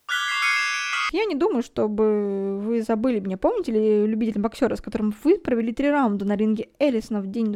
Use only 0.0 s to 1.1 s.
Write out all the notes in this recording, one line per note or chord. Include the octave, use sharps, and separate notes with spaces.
D6 F6 F#6 G#6 B6 G7
C#6 D6 B6 C7
E6 F6 G#6 C7 C#7 D#7
E7
D7
C#6 D#6 F6 B6 C7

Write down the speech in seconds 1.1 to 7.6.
Я не думаю, чтобы вы забыли меня. Помните ли любитель боксера, с которым вы провели три раунда на ринге Эллисона в день